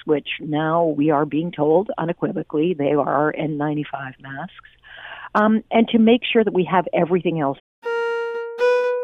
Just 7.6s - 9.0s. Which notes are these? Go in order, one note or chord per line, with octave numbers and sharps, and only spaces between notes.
A#4
B4